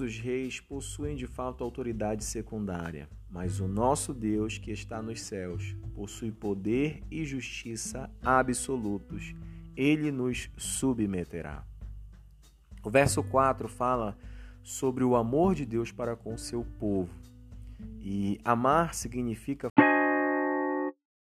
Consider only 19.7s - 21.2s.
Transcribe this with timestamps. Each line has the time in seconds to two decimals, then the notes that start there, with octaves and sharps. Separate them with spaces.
19.78 D4 F#4 C5 C#5 D#5 G#5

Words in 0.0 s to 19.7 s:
os reis possuem de fato autoridade secundária, mas o nosso Deus, que está nos céus, possui poder e justiça absolutos ele nos submeterá. O verso 4 fala sobre o amor de Deus para com seu povo. E amar significa